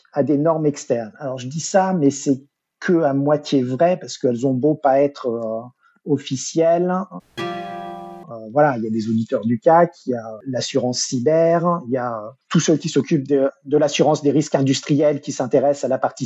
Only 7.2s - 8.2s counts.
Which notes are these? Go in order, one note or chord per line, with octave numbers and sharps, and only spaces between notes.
F3 G3 G4 G#5